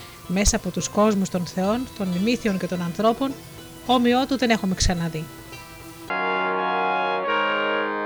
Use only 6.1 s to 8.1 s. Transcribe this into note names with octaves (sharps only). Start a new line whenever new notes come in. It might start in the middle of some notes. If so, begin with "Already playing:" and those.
Already playing: F#2 D#3 F#3 C#4 F4 F5 G#5
F5 G#5
G#2 D#3 G#3 A#4 C#5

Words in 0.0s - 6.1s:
μέσα από τους κόσμους των θεών, των μύθιων και των ανθρώπων, όμοιό του δεν έχουμε ξαναδεί.